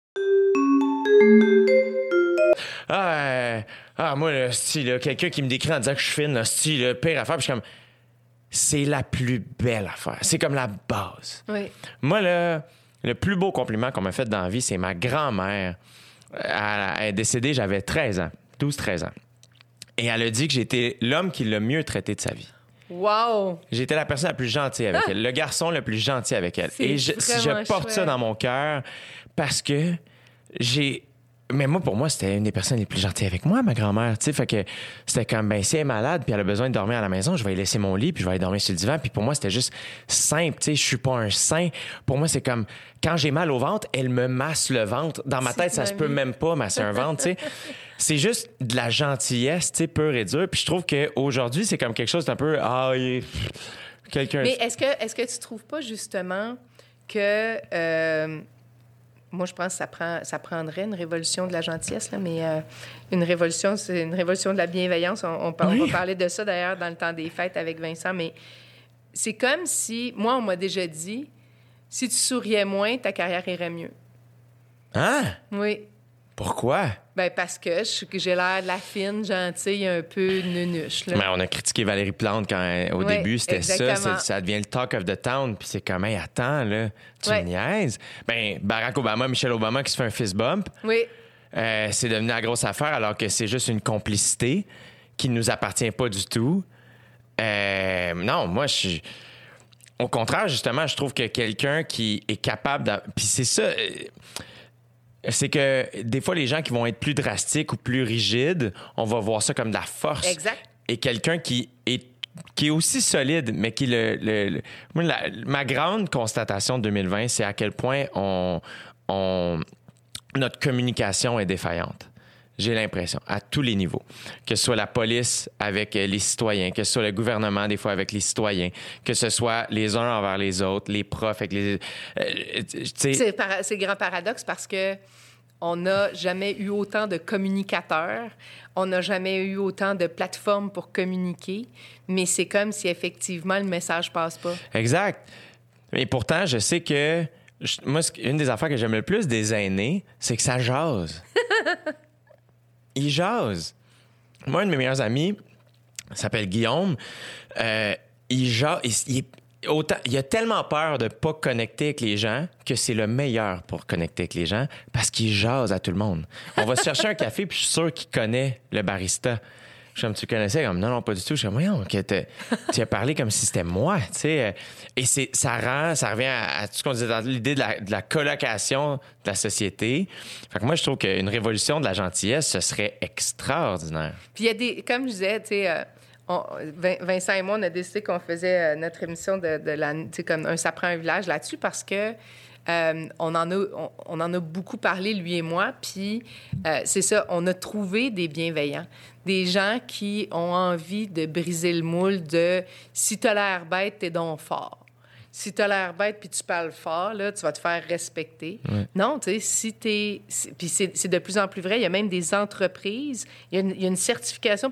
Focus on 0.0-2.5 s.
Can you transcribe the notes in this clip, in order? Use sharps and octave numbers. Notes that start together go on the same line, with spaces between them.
G4
C#4
A5
G#4
A3
G4
C5
F4
D#5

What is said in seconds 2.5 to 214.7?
fait Ah, euh, ah moi, là, là, quelqu'un qui me décrit en disant que je suis fine, là, c'ti, là, pire affaire. Puis je suis comme C'est la plus belle affaire. C'est comme la base. Oui. Moi, là, le plus beau compliment qu'on m'a fait dans la vie, c'est ma grand-mère. Elle est décédée, j'avais 13 ans, 12-13 ans. Et elle a dit que j'étais l'homme qui l'a mieux traité de sa vie. Wow! J'étais la personne la plus gentille avec elle, le garçon le plus gentil avec elle. Et je, je porte ça dans mon cœur parce que j'ai. Mais moi, pour moi, c'était une des personnes les plus gentilles avec moi, ma grand-mère. Tu sais, fait que c'était comme, ben, si elle est malade puis elle a besoin de dormir à la maison, je vais lui laisser mon lit puis je vais aller dormir sur le divan. Puis pour moi, c'était juste simple. Tu sais, je suis pas un saint. Pour moi, c'est comme, quand j'ai mal au ventre, elle me masse le ventre. Dans ma tête, ça se peut même pas masser un ventre, tu sais. C'est juste de la gentillesse, tu sais, pure et dure. Puis je trouve qu'aujourd'hui, c'est comme quelque chose d'un peu, ah, il est- quelqu'un. Mais est-ce que, est-ce que tu trouves pas justement que. euh, moi, je pense que ça, prend, ça prendrait une révolution de la gentillesse, là, mais euh, une révolution, c'est une révolution de la bienveillance. On, va parler de ça d'ailleurs dans le temps des fêtes avec Vincent, mais c'est comme si, moi, on m'a déjà dit, si tu souriais moins, ta carrière irait mieux. Hein? Oui. Pourquoi? Ben parce que j'ai l'air de la fine, gentille, un peu nunuche. Là. Mais on a critiqué Valérie Plante quand au Ouais, début, c'était ça, ça devient le talk of the town, puis c'est comme, hey, attends, là, tu Ouais. me niaises. Ben, Barack Obama, Michelle Obama qui se fait un fist bump, Oui. euh, c'est devenu la grosse affaire alors que c'est juste une complicité qui ne nous appartient pas du tout. Euh, non, moi, je suis. Au contraire, justement, je trouve que quelqu'un qui est capable. Puis c'est ça. euh, C'est que des fois, les gens qui vont être plus drastiques ou plus rigides, on va voir ça comme de la force. Exact. est quelqu'un qui est qui est aussi solide, mais qui le, le- le- moi, la- ma grande constatation de 2020, c'est à quel point on, on notre communication est défaillante. J'ai l'impression, à tous les niveaux. Que ce soit la police avec euh, les citoyens, que ce soit le gouvernement, des fois, avec les citoyens, que ce soit les uns envers les autres, les profs avec les... euh, sais, C'est para- grand paradoxe parce que on n'a jamais eu autant de communicateurs, on n'a jamais eu autant de plateformes pour communiquer, mais c'est comme si effectivement le message passe pas. Exact. Et pourtant, je sais que moi, une des affaires que j'aime le plus des aînés, c'est que ça jase. Ils jasent. Moi, un de mes meilleurs amis s'appelle Guillaume. Euh, il jase. Il, a tellement peur de pas connecter avec les gens que c'est le meilleur pour connecter avec les gens parce qu'il jase à tout le monde. On va se chercher un café puis je suis sûr qu'il connaît le barista. Je suis comme tu connaissais comme non non pas du tout. Je suis comme voyons que tu as parlé comme si c'était moi, tu sais. Et c'est ça rend ça revient à, à tout ce qu'on disait dans l'idée de la, de la colocation de la société. Fait que moi je trouve qu'une révolution de la gentillesse ce serait extraordinaire. Puis il y a des, comme je disais, tu sais, euh, on- Vincent et moi, on a décidé qu'on faisait euh, notre émission de, de la, tu sais, comme un ça prend un village là-dessus parce que euh, on en a, on, on en a beaucoup parlé lui et moi. Puis euh, c'est ça, on a trouvé des bienveillants, des gens qui ont envie de briser le moule de si t'as l'air bête, t'es donc fort. Si t'as l'air bête puis tu parles fort, là, tu vas te faire respecter. Non, tu sais, si t'es... c'est- Puis c'est c'est de plus en plus vrai. Il y a même des entreprises, il y a une, il y a une certification